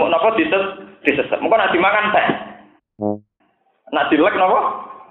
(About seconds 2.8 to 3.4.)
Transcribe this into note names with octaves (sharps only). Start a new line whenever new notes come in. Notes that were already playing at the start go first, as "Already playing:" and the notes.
G#2